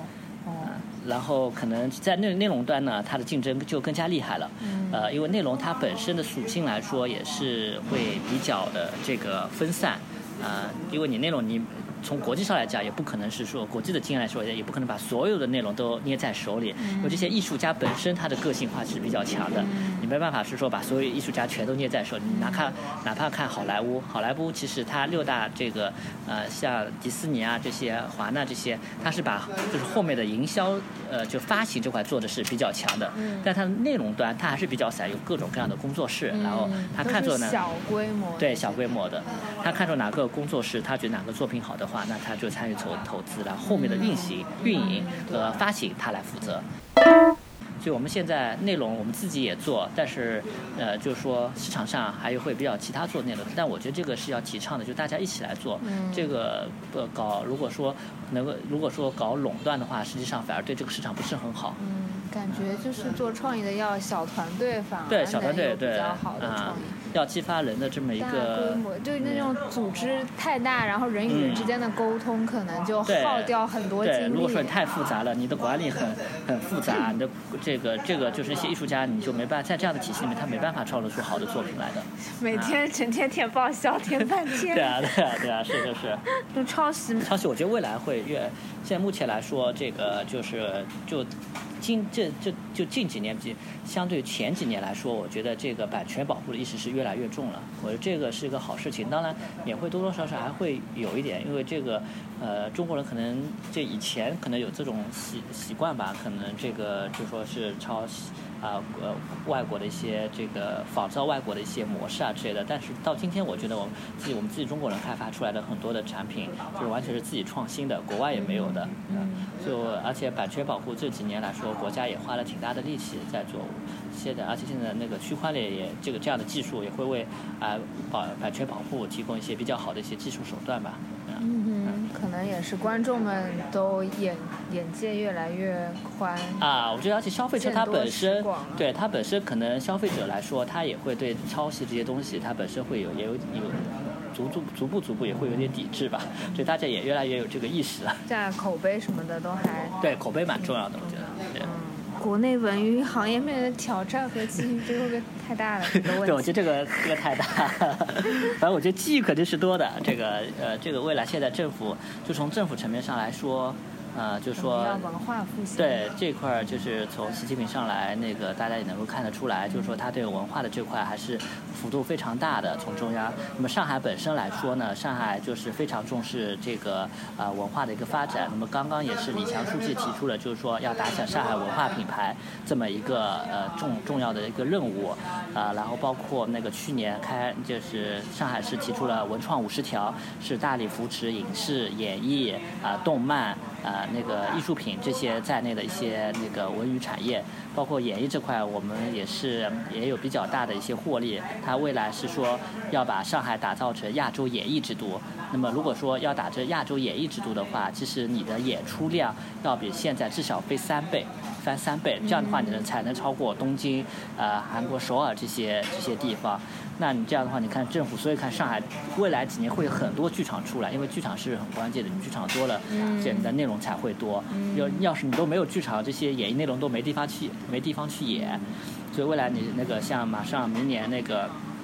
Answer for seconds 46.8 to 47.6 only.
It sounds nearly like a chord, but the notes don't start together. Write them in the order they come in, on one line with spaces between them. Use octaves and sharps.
E5 D5 E4 D#4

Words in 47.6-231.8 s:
所以我们现在内容我们自己也做，但是呃，就是说市场上还有会比较其他做内容，但我觉得这个是要提倡的，就大家一起来做。这个呃搞，如果说能够如果说搞垄断的话，实际上反而对这个市场不是很好。嗯，感觉就是做创意的要小团队，反而对小团队对比较好的创意。要激发人的这么一个规模，就那种组织太大，然后人与人之间的沟通可能就耗掉很多精力。对，如果说你太复杂了，你的管理很很复杂， 你的这个这个就是一些艺术家，你就没办法在这样的体系里面，他没办法创作出好的作品来的。每天整天填报销，填半 天。对啊，对啊，对啊，是是是。就抄袭。抄袭，我觉得未来会越，现在目前来说，这个就是就。近这这就近几年比相对前几年来说，我觉得这个版权保护的意识是越来越重了。我觉得这个是一个好事情，当然也会多多少少还会有一点，因为这个呃中国人可能这以前可能有这种习习惯吧，可能这个就说是抄袭。啊，呃，外国的一些这个仿造外国的一些模式啊之类的，但是到今天，我觉得我们自己我们自己中国人开发出来的很多的产品，就是完全是自己创新的，国外也没有的。嗯。就而且版权保护这几年来说，国家也花了挺大的力气在做。现在，而且现在那个区块链也这个这样的技术也会为啊保版权保护提供一些比较好的一些技术手段吧。嗯哼，可能也是观众们都眼眼界越来越宽啊。我觉得，而且消费者他本身，对他本身可能消费者来说，他也会对抄袭这些东西，他本身会有也有有逐逐逐步逐步也会有点抵制吧。所以大家也越来越有这个意识了。在口碑什么的都还对口碑蛮重要的，我觉得。国内文娱行业面临的挑战和机遇，这个太大了。对，我觉得这个这个太大。反正我觉得机遇肯定是多的。这个呃，这个未来现在政府就从政府层面上来说。呃，就说文化复兴对这块儿，就是从习近平上来，那个大家也能够看得出来，就是说他对文化的这块还是幅度非常大的。从中央，那么上海本身来说呢，上海就是非常重视这个呃文化的一个发展。那么刚刚也是李强书记提出了，就是说要打响上海文化品牌这么一个呃重重要的一个任务啊。然后包括那个去年开，就是上海市提出了文创五十条，是大力扶持影视、演艺啊、动漫。呃那个艺术品这些在内的一些那个文娱产业，包括演艺这块，我们也是也有比较大的一些获利。它未来是说要把上海打造成亚洲演艺之都。那么如果说要打这亚洲演艺之都的话，其实你的演出量要比现在至少飞三倍。翻三倍，这样的话你能才能超过东京、呃韩国首尔这些这些地方。那你这样的话，你看政府，所以看上海未来几年会有很多剧场出来，因为剧场是很关键的，你剧场多了，这你的内容才会多。要要是你都没有剧场，这些演艺内容都没地方去，没地方去演。所以未来你那个像马上明年那个。